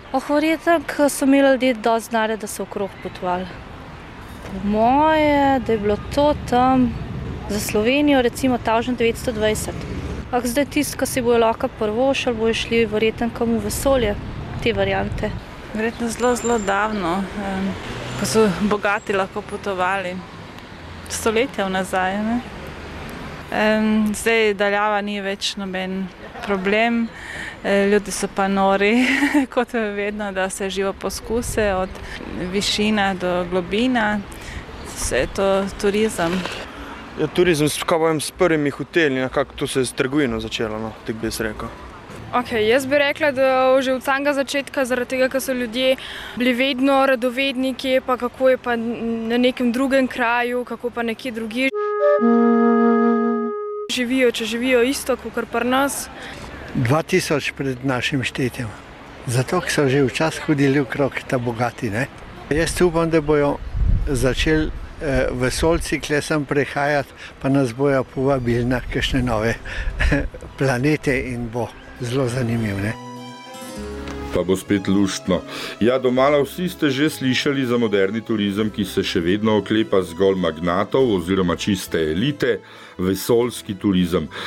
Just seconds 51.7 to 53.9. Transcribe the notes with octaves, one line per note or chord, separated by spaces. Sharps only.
G#4
D5
A#3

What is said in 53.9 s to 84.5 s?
živijo, če živijo isto kot pri nas. 2000 pred našim štetjem. Zato so že včasih hodili okrog ta bogati. Ne? Jaz upam, da bodo začeli eh, vesolci, ki sem prehajati, pa nas bojo povabili na kakšne nove planete in bo zelo zanimivo pa bo spet luštno. Ja, domala vsi ste že slišali za moderni turizem, ki se še vedno oklepa zgolj magnatov oziroma čiste elite, vesoljski turizem.